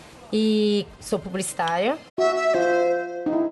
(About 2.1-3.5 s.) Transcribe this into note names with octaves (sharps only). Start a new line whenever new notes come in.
F#4 E5
E5
F4 C5
D#4
E4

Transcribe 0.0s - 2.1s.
E sou publicitária.